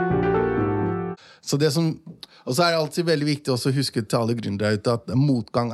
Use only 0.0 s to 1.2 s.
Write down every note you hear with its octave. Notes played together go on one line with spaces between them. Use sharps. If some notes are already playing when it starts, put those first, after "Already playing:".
Already playing: F3 F4 F#4
A#1 G4
G4
A#3 A4
G#2
F3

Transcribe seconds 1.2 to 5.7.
Så det som, og så er det alltid veldig viktig å huske til alle gründere ute at motgang